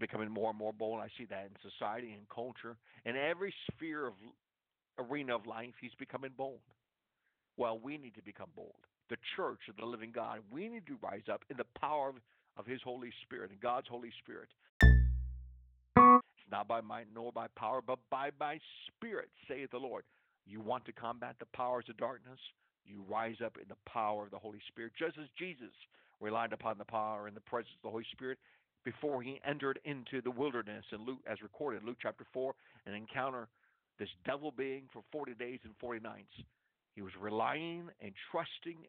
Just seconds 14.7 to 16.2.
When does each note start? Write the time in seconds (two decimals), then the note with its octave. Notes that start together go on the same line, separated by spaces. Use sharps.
14.81 B1 A6
15.97 B3 C#6